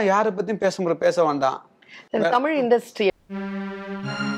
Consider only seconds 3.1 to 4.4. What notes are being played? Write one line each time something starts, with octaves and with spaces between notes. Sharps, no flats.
G3
C#3 G#3 F6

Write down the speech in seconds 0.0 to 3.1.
நான் யாரை பத்தியும் பேச முடிய பேச வேண்டாம். தமிழ் இண்டஸ்ட்ரி